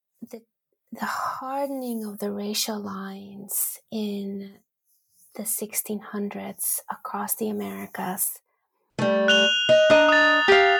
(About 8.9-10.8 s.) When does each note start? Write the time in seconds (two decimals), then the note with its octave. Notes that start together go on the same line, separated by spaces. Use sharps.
8.99 G3 A3
9.28 F#6 F7 G7
9.69 D#5
9.90 D4 D#5 A#5
10.09 D#6 A6
10.48 G4 F5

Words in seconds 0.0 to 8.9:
the, the hardening of the racial lines in the 1600s across the Americas